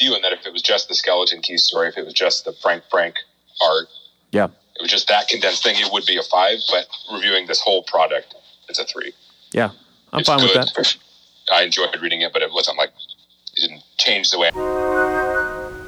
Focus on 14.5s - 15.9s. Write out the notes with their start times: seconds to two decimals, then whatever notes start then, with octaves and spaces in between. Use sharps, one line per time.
14.54 D#4 F#4 C5 A#5
14.74 D#6
14.94 F#6
15.14 G6
15.33 F#6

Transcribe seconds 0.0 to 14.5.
you in that if it was just the Skeleton Key story, if it was just the Frank Frank art, yeah. it was just that condensed thing, it would be a five. But reviewing this whole product, it's a three. Yeah, I'm It's fine with that. I enjoyed reading it, but it wasn't like it didn't change the way